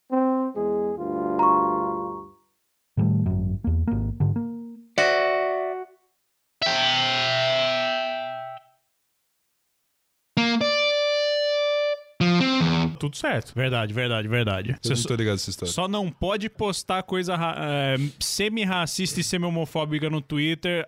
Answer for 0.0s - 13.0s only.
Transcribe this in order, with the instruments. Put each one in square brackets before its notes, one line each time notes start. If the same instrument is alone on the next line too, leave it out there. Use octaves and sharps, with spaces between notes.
[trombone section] C4
E2 G#3 G#4
D2 G2 F4
[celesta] A#5 C#6
[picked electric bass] A2 D#3 G3 A3
G#1 F#2
E2 A#3
G#1 A#3
G#2 D3
A#3
[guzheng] F#4 [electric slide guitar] D5 E5
[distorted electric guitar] E5 G5
A#3
D5
F3
C4
E2